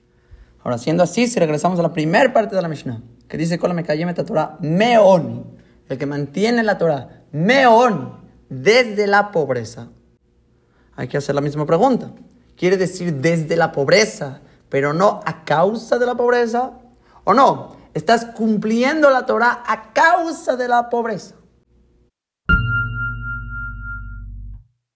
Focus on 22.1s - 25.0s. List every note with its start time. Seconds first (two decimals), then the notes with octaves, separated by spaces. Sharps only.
22.49 G1 A#2 F6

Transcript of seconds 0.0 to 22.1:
Ahora, siendo así, si regresamos a la primera parte de la Mishnah, que dice con la Torah, Meoni, el que mantiene la Torah, Meoni, desde la pobreza. Hay que hacer la misma pregunta. ¿Quiere decir desde la pobreza, pero no a causa de la pobreza? ¿O no? Estás cumpliendo la Torah a causa de la pobreza.